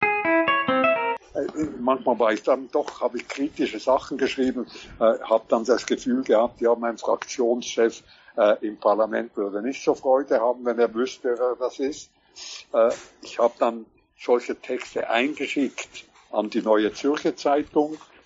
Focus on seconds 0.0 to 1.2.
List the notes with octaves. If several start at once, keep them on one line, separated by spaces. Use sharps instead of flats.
G#4
E4
C#5
C4
E5
A#4